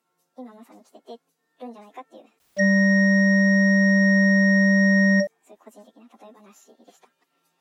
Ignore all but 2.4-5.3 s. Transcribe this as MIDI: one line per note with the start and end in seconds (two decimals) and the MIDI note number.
2.58 5.19 55
2.58 5.19 94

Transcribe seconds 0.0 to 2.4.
今まさに来ててるんじゃないかっていう、